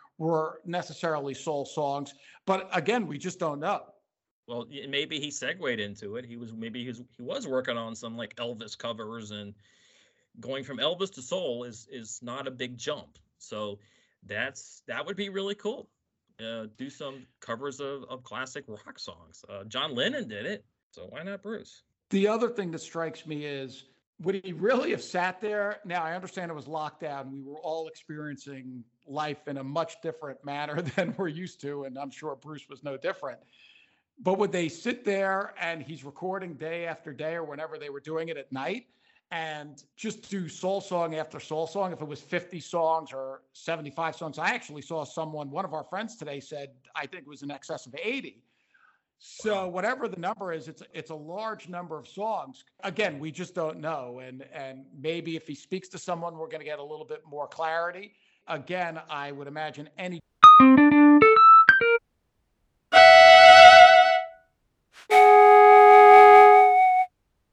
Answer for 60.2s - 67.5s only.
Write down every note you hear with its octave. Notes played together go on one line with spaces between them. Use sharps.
D#6
C4
D4
D4
A4
E6
G6
A#4
E5 F#5
G#4 F#5